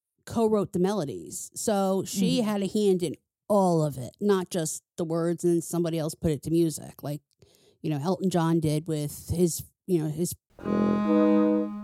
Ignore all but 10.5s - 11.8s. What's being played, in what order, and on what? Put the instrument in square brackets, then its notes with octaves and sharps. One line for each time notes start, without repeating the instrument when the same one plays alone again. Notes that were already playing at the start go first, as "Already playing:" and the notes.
[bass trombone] F1 [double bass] G#3
[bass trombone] D#4 [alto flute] B4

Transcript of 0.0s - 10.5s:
co-wrote the melodies. So she Mhm. had a hand in all of it, not just the words and somebody else put it to music. Like, you know, Elton John did with his, you know, his